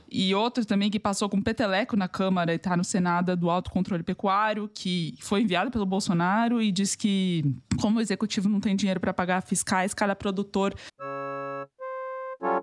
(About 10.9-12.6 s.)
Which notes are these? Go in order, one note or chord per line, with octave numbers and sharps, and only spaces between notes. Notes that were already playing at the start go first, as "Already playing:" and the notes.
C#3 C#5 E6
C5
F#3 G3 C#4 F4 A4 C#5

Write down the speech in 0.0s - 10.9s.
E outro também que passou com peteleco na Câmara e está no Senado do Alto Controle Pecuário, que foi enviado pelo Bolsonaro e diz que, como o executivo não tem dinheiro para pagar fiscais, cada produtor